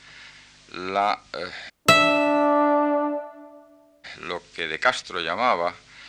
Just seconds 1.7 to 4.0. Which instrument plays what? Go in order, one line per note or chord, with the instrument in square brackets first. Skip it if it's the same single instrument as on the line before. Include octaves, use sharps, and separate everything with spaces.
[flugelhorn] D4 [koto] E5